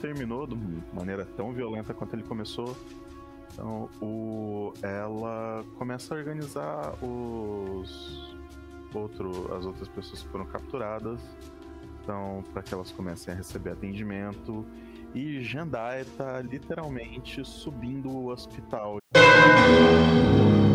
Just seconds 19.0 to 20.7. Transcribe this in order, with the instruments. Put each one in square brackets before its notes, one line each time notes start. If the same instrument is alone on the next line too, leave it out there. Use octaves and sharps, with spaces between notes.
[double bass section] A#1 [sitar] D3 B4 C5
[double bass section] E2 [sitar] A#3
[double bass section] C#2 G#2 D#3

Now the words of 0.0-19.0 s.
terminou, de maneira tão violenta quanto ele começou, então, o, ela começa a organizar os outro, as outras pessoas que foram capturadas, então para que elas comecem a receber atendimento. E Jandai tá literalmente subindo o hospital